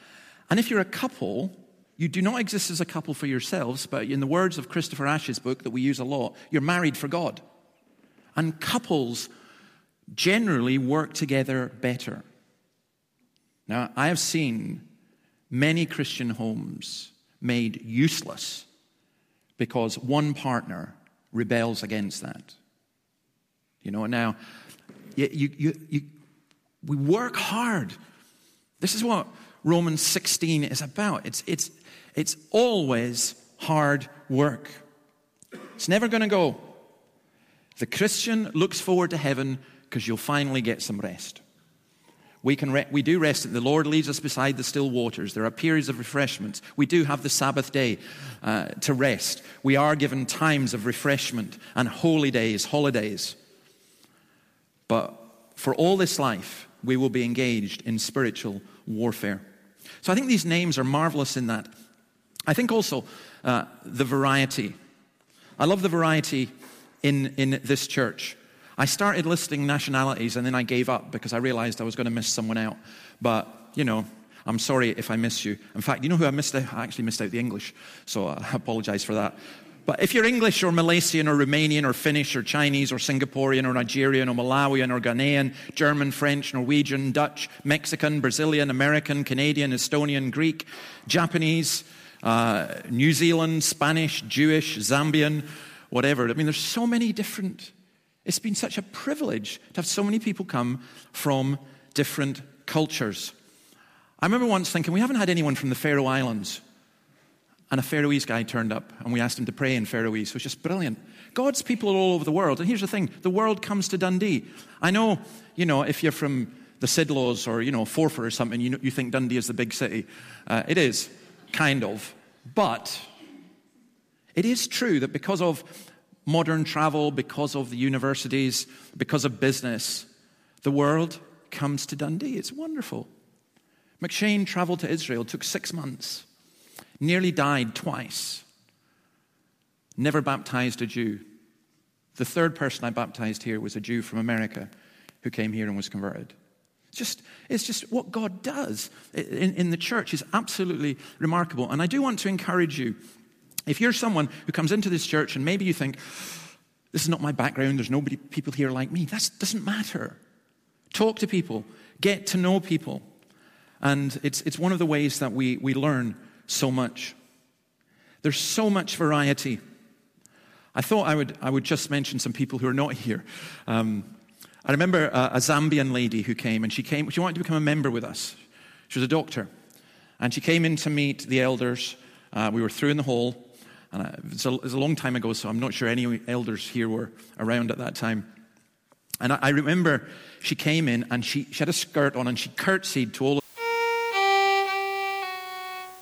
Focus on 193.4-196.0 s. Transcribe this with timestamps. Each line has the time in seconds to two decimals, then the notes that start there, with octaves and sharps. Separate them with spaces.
193.58 A#4
194.12 G4
194.67 G4
195.22 F#4